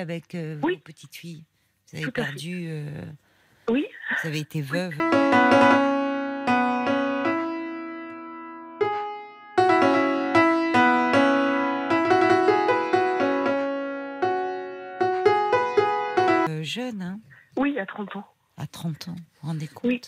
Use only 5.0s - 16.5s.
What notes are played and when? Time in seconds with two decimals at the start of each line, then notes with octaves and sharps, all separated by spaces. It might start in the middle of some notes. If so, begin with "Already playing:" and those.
Already playing: E4
5.12 C#4
5.32 B3
5.51 C#4
5.61 B3
5.71 C#4
6.47 B3
6.87 C#4
7.25 E4
8.81 G#4
9.58 F#4
9.69 E4
9.82 C#4
9.94 E4
10.35 E4
10.74 B3
11.13 C#4
11.90 E4
12.05 E4
12.10 F#4
12.21 E4
12.30 F#4
12.48 G#4
12.68 B4
12.93 F#4
13.20 C#4
13.46 C#4
14.22 F#4
15.01 F#4
15.26 G#4
15.53 B4
15.77 G#4
16.17 F#4
16.28 E4